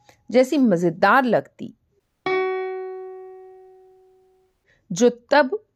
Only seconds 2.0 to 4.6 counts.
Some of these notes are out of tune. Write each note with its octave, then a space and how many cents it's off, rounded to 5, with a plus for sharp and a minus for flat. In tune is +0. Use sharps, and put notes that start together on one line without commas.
F#4 +25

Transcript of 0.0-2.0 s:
जैसी मज़ेदार लगती,